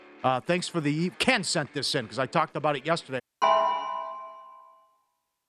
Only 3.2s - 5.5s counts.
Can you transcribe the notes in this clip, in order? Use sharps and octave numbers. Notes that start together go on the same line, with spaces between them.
E5 G#5 B5 C6